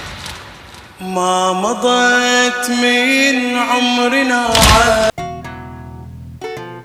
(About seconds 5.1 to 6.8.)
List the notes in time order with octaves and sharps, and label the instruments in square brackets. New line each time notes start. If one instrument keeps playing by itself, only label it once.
[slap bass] E1 E2 C#3 [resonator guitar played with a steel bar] F#4 F5
[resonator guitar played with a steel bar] E3 F#3
F#4 A4
[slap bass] B2 [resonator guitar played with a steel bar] F3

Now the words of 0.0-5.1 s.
ما مضت من عمرنا